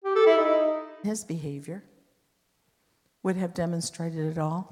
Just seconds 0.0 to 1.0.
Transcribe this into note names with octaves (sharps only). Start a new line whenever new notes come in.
G4
A4
E4
D#4